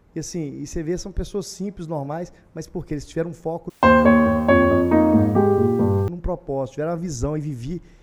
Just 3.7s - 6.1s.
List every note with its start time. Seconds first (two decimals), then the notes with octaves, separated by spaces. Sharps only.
3.83 D#2 C5
4.04 D#2 C#5
4.26 D#2
4.48 F2 C#5
4.70 F2
4.91 A#3 D#4
5.13 G#2
5.35 G#3 G4
5.58 A#2
5.79 G2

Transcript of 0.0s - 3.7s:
E assim, e você vê, são pessoas simples, normais, mas porque eles tiveram um foco